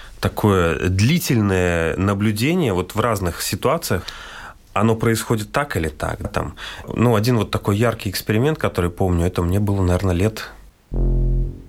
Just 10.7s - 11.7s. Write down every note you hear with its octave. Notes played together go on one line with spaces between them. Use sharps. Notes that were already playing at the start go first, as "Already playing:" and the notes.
F1